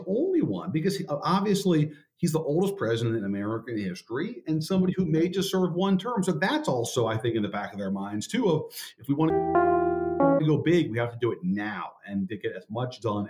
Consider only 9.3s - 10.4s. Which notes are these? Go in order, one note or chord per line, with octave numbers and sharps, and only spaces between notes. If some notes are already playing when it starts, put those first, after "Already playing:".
Already playing: E2 E3 E4 G4
F4
E3 C#4